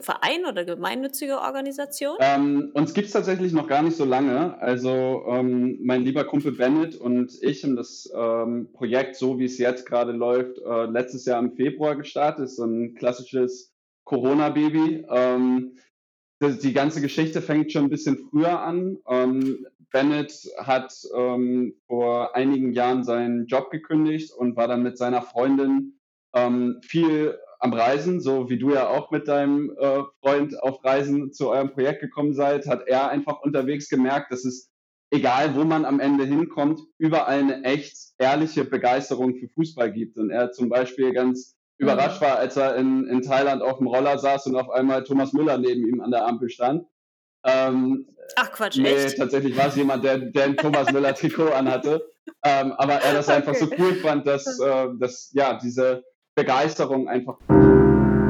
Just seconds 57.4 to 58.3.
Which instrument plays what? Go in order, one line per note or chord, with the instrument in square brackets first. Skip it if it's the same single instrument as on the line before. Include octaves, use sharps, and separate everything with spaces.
[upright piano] C#2 C3 D#3